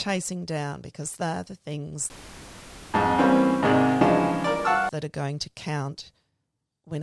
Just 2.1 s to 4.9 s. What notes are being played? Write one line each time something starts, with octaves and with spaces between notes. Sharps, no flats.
F2 G#2
E3 G3 A#3 C4 C#4
G#2 C3 D#3 G#3 D5
C#3 E3 F3 G#3 D4 D#4
A#4 D5
F5 F#5 A5 C#6 E6 F6